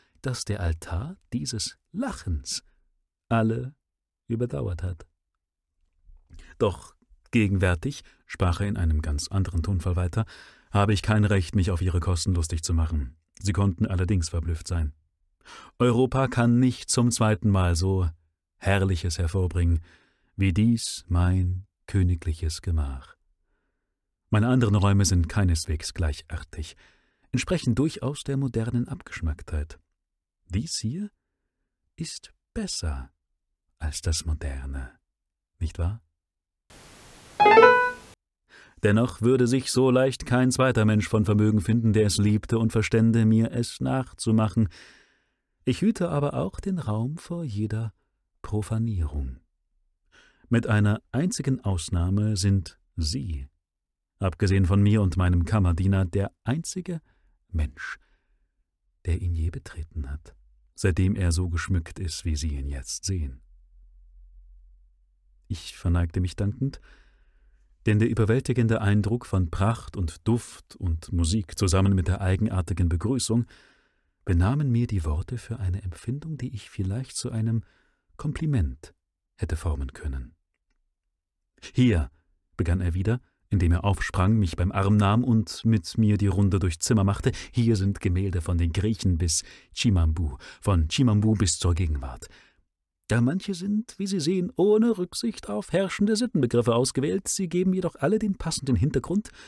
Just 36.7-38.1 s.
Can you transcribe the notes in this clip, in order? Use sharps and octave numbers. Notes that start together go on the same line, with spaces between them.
G#5
G#4
A5
A4
B4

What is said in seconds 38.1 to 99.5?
Dennoch würde sich so leicht kein zweiter Mensch von Vermögen finden, der es liebte und verstände, mir es nachzumachen. Ich hüte aber auch den Raum vor jeder Profanierung. Mit einer einzigen Ausnahme sind Sie, abgesehen von mir und meinem Kammerdiener, der einzige Mensch, der ihn je betreten hat, seitdem er so geschmückt ist, wie Sie ihn jetzt sehen. Ich verneigte mich dankend, denn der überwältigende Eindruck von Pracht und Duft und Musik zusammen mit der eigenartigen Begrüßung benahmen mir die Worte für eine Empfindung, die ich vielleicht zu einem Kompliment hätte formen können. Hier, begann er wieder, indem er aufsprang, mich beim Arm nahm und mit mir die Runde durchs Zimmer machte, hier sind Gemälde von den Griechen bis Chimambu, von Chimambu bis zur Gegenwart. Da manche sind, wie Sie sehen, ohne Rücksicht auf herrschende Sittenbegriffe ausgewählt, sie geben jedoch alle den passenden Hintergrund